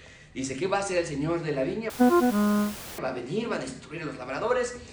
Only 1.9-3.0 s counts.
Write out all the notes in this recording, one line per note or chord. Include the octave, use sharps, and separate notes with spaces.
B3
F4
B3
G#3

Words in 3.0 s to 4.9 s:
Va a venir, va a destruir a los labradores